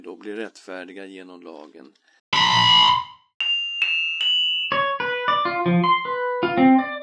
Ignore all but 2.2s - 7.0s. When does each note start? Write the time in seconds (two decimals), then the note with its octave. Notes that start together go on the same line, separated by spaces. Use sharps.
2.34 B5 C6
3.40 F7
3.82 E7
4.21 F#7
4.72 C#5
5.00 B4
5.28 D5
5.45 F4
5.66 F3
5.84 C6
6.05 B4
6.43 F4
6.58 C4
6.79 D5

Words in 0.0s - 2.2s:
då bli rättfärdiga genom lagen.